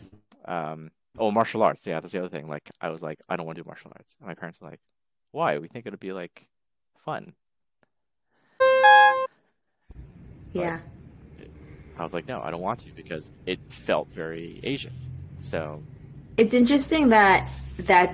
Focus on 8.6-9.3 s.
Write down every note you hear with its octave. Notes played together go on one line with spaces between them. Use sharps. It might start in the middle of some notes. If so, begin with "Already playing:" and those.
Already playing: C5
G#5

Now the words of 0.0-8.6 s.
Um, oh, martial arts. Yeah, that's the other thing. Like I was like, I don't want to do martial arts. And my parents were like, why? We think it'd be like fun.